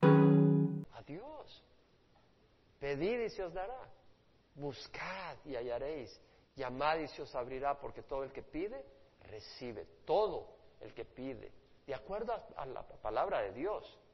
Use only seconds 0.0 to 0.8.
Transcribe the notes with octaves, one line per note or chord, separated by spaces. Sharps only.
D#3 F#3 C#4 G#4 B4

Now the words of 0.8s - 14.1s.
A Dios. Pedid y se os dará. Buscad y hallaréis. Llamad y se os abrirá, porque todo el que pide, recibe. Todo el que pide. De acuerdo a, la palabra de Dios.